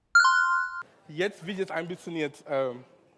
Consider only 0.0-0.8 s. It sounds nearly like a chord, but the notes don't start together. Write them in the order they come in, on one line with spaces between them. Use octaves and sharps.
F6 F#6 C6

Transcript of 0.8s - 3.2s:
Jetzt wird jetzt ein bisschen jetzt äh,